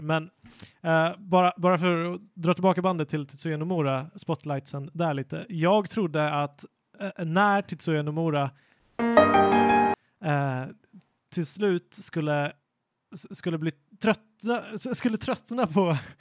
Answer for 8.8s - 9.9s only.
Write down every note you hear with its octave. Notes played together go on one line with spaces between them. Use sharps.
A#3
G2 D#5
G3 G5
A#3 G#5
G#5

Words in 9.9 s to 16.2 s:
eh, till slut skulle, skulle bli tröttna, skulle tröttna på